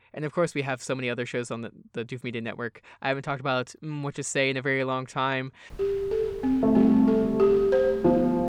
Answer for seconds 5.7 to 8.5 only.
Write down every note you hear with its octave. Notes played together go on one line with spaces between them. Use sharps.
G4
A4
C4
A3
G3 C4
A4
G4
C5
F3 B3